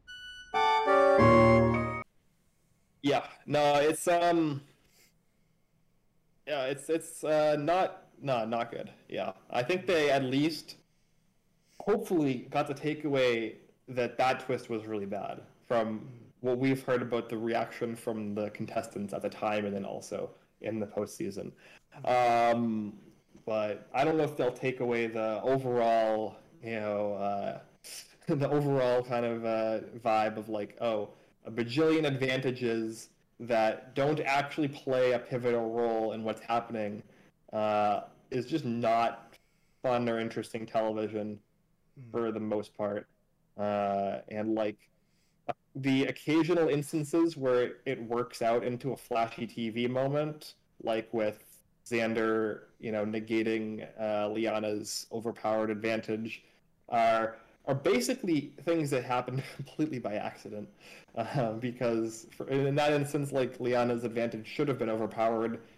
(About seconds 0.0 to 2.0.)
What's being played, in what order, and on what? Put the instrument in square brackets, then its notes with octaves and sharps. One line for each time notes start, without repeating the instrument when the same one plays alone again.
[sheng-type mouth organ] F#6
[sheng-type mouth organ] A4 F#5 D6 [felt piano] G5
[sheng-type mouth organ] C#4 G4 D5
[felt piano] D#2 A#2 [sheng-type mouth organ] C#5 C6
[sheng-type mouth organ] D#5 [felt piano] C#7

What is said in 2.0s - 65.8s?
Yeah, no, it's um, yeah, it's it's uh not no not good. Yeah, I think they at least hopefully got the takeaway that that twist was really bad from what we've heard about the reaction from the contestants at the time and then also in the postseason. Um, but I don't know if they'll take away the overall, you know, uh, the overall kind of uh, vibe of like, oh, a bajillion advantages that don't actually play a pivotal role in what's happening uh, is just not fun or interesting television Mm. for the most part. Uh, and like the occasional instances where it works out into a flashy TV moment, like with Xander, you know, negating uh, Liana's overpowered advantage, are are basically things that happen completely by accident. Uh, because for, in that instance, like Liana's advantage should have been overpowered,